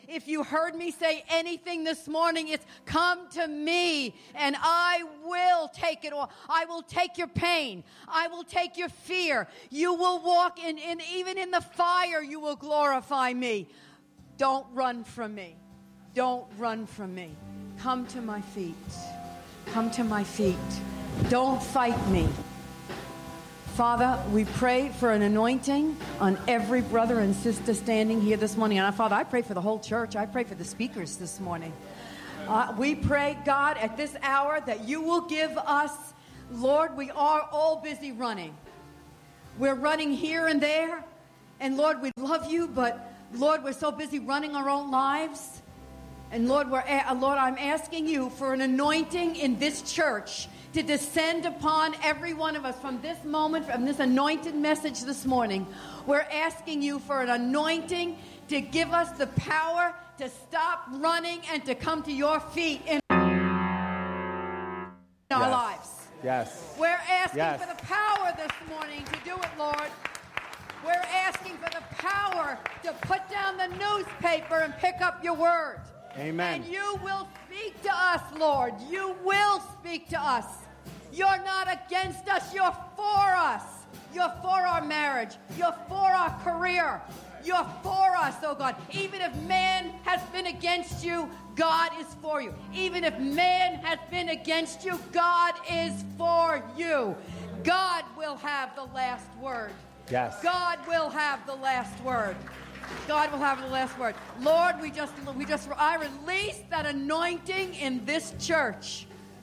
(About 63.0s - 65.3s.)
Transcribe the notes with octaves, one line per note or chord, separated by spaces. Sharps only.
F2 F#3 D#6 A6 D#7